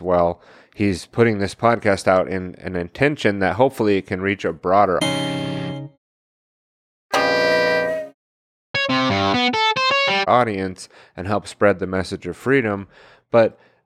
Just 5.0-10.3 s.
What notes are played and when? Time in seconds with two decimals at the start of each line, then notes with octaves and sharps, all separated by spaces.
5.02 F2 C#3 G3 C#4 D#4 C6
7.14 A#1 F2 C#3 F3 G3 G4 B4 D#5
8.75 C#5
8.89 C3
9.10 G2
9.34 B3
9.54 A4
9.77 C5
9.91 C#5
10.08 G3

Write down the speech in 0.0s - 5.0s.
Well, he's putting this podcast out in an intention that hopefully it can reach a broader